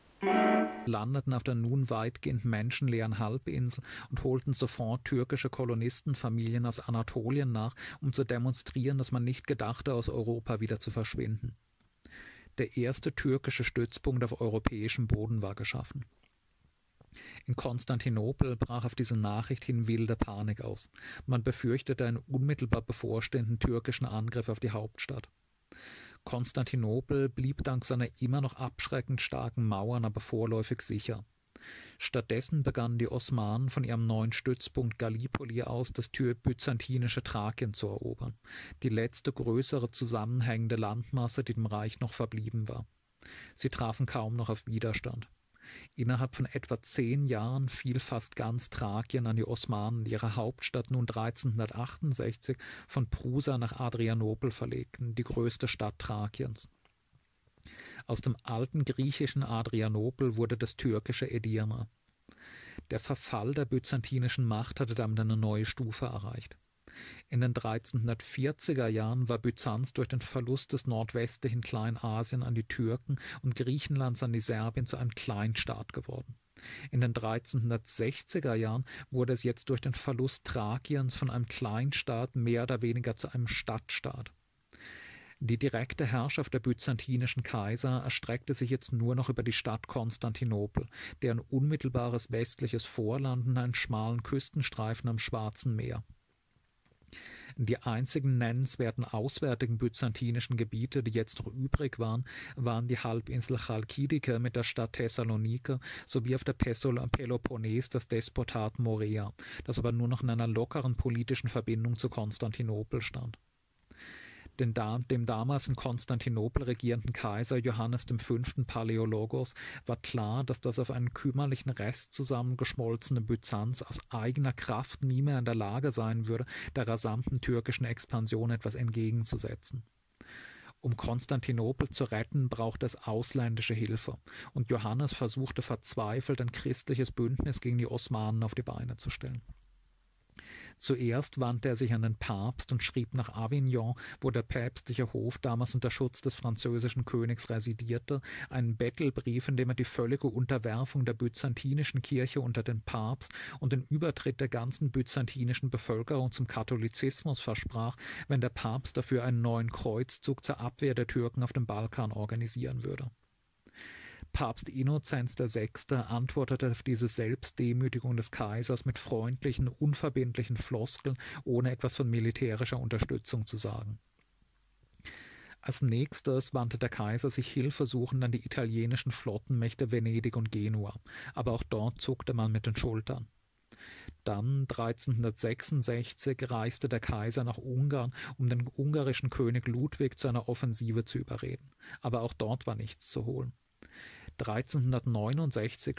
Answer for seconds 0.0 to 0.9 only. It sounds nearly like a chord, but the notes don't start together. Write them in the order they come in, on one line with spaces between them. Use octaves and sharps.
G3 F#4 A3 D#4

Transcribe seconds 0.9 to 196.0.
landeten auf der nun weitgehend menschenleeren Halbinsel und holten sofort türkische Kolonistenfamilien aus Anatolien nach, um zu demonstrieren, dass man nicht gedachte, aus Europa wieder zu verschwinden. Der erste türkische Stützpunkt auf europäischem Boden war geschaffen. In Konstantinopel brach auf diese Nachricht hin wilde Panik aus. Man befürchtete einen unmittelbar bevorstehenden türkischen Angriff auf die Hauptstadt. Konstantinopel blieb dank seiner immer noch abschreckend starken Mauern aber vorläufig sicher. Stattdessen begannen die Osmanen von ihrem neuen Stützpunkt Gallipoli aus das byzantinische Thrakien zu erobern, die letzte größere zusammenhängende Landmasse, die dem Reich noch verblieben war. Sie trafen kaum noch auf Widerstand. Innerhalb von etwa zehn Jahren fiel fast ganz Thrakien an die Osmanen, die ihre Hauptstadt nun 1368 von Prusa nach Adrianopel verlegten, die größte Stadt Thrakiens. Aus dem alten griechischen Adrianopel wurde das türkische Edirne. Der Verfall der byzantinischen Macht hatte damit eine neue Stufe erreicht. In den 1340er Jahren war Byzanz durch den Verlust des nordwestlichen Kleinasien an die Türken und Griechenlands an die Serbien zu einem Kleinstaat geworden. In den 1360er Jahren wurde es jetzt durch den Verlust Thrakiens von einem Kleinstaat mehr oder weniger zu einem Stadtstaat. Die direkte Herrschaft der byzantinischen Kaiser erstreckte sich jetzt nur noch über die Stadt Konstantinopel, deren unmittelbares westliches Vorland und einen schmalen Küstenstreifen am Schwarzen Meer. Die einzigen nennenswerten auswärtigen byzantinischen Gebiete, die jetzt noch übrig waren, waren die Halbinsel Chalkidike mit der Stadt Thessalonike sowie auf der Peloponnes das Despotat Morea, das aber nur noch in einer lockeren politischen Verbindung zu Konstantinopel stand den dem damals in Konstantinopel regierenden Kaiser Johannes V. Paläologos war klar, dass das auf einen kümmerlichen Rest zusammengeschmolzene Byzanz aus eigener Kraft nie mehr in der Lage sein würde, der rasanten türkischen Expansion etwas entgegenzusetzen. Um Konstantinopel zu retten, brauchte es ausländische Hilfe, und Johannes versuchte verzweifelt ein christliches Bündnis gegen die Osmanen auf die Beine zu stellen. Zuerst wandte er sich an den Papst und schrieb nach Avignon, wo der päpstliche Hof damals unter Schutz des französischen Königs residierte, einen Bettelbrief, in dem er die völlige Unterwerfung der byzantinischen Kirche unter den Papst und den Übertritt der ganzen byzantinischen Bevölkerung zum Katholizismus versprach, wenn der Papst dafür einen neuen Kreuzzug zur Abwehr der Türken auf dem Balkan organisieren würde. Papst Innozenz VI. antwortete auf diese Selbstdemütigung des Kaisers mit freundlichen, unverbindlichen Floskeln, ohne etwas von militärischer Unterstützung zu sagen. Als nächstes wandte der Kaiser sich hilfesuchend an die italienischen Flottenmächte Venedig und Genua, aber auch dort zuckte man mit den Schultern. Dann 1366 reiste der Kaiser nach Ungarn, um den ungarischen König Ludwig zu einer Offensive zu überreden, aber auch dort war nichts zu holen. 1369